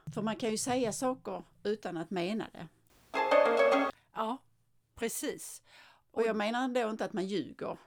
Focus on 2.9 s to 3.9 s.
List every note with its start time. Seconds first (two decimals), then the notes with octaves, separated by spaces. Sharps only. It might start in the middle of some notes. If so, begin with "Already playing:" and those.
3.14 E4 G#4 C5 A5
3.31 D4 C5 C#5 D#5
3.45 A#3
3.57 C#5 E5
3.71 C#4 G4 G#4 C#5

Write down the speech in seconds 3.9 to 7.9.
Ja, precis. Och jag menar då inte att man ljuger.